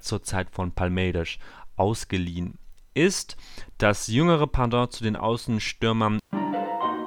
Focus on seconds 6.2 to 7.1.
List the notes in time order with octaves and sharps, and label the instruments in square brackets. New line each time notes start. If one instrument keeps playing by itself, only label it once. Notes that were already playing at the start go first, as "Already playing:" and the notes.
[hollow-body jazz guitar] G3 D4 E4 A#5
A4 B4 C5 F5
A#5
A#3 D#4 F#4 D#5 F#5 C6